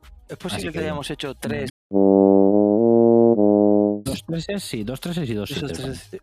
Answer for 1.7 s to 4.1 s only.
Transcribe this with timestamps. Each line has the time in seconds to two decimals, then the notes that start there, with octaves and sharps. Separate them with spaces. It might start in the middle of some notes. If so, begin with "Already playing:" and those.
1.94 G2
2.51 G#2
2.79 A#2
3.36 G#2